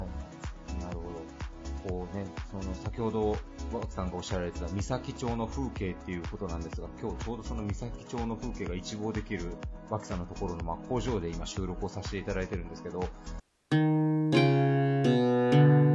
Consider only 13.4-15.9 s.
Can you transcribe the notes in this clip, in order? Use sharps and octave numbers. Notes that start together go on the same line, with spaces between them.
D#3
C#3 F4 G5
B2
D3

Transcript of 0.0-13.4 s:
は思い。ます。なるほどこうね、その先ほど若木さんがおっしゃられてた三崎町の風景っていうことなんですが、今日ちょうどその三崎町の風景が一望できる脇さんのところのま工場で今収録をさせていただいてるんですけど、